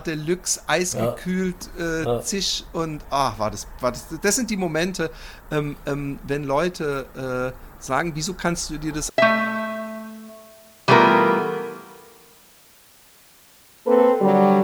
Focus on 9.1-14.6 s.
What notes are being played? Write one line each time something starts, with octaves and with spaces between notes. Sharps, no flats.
A3 E5
E3 G3 A3 B3 F4 A#4
A#3 C4 A4 B4
D3 F#3 G3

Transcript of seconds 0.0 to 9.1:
Deluxe, eisgekühlt. Ja gefühlt äh, Ja. zisch und ach, war das, war das, das sind die Momente, ähm, ähm, wenn Leute äh, sagen, wieso kannst du dir das